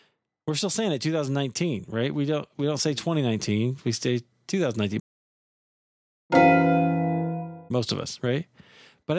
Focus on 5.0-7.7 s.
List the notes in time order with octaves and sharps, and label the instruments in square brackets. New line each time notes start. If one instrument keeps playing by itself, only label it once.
[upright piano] F#2 [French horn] E3 [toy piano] E4 C5 G5 [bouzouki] B4 F5